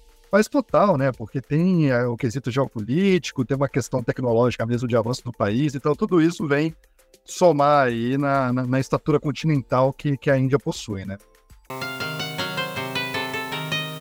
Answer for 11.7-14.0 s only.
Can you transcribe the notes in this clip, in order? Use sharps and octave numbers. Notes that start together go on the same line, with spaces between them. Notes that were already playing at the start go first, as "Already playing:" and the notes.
Already playing: C3
F5
D#3 F5
F#5
F#3 F5
C5
C3 C5
B4
C3 A4
A4
D#3 A#4
D#5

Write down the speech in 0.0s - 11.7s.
Faz total, né? Porque tem é, o quesito geopolítico, tem uma questão tecnológica mesmo de avanço do país, então tudo isso vem somar aí na, na, na estatura continental que, que a Índia possui, né?